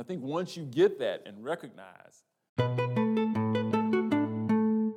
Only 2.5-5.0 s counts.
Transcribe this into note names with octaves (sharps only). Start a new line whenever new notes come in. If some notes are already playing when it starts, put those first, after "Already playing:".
B2 B4
B4
A3 B4
A4
A2
B4
A3 A4
F#4
A2 D4
A3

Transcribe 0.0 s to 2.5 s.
think once you get that and recognize,